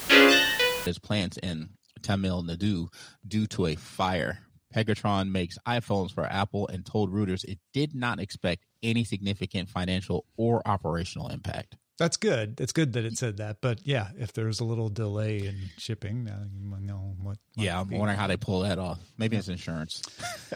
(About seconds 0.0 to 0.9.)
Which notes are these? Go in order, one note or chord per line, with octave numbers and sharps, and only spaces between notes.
C#4 D4 F4 G#4 B4 C5
A5 F#6 G6 A#6
B4